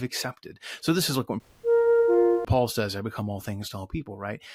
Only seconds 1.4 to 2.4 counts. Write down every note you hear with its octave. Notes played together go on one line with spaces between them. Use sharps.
A#4
F4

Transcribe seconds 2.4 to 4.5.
Paul says, I become all things to all people, right?